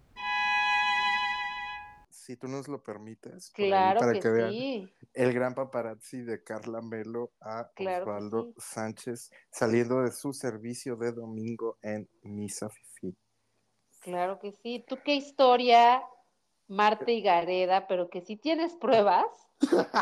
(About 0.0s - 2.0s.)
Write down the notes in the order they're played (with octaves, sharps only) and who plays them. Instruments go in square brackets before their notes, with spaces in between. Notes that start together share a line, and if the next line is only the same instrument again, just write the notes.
[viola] G#5 B5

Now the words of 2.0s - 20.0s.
si tú nos lo permites, ahí, Claro para que, que vean sí. el gran paparazzi de Carla Melo a Claro Osvaldo sí. Sánchez saliendo de su servicio de domingo en Misa Fifi. Claro que sí. ¿Tú qué historia, Marta y Gareda, pero que si tienes pruebas,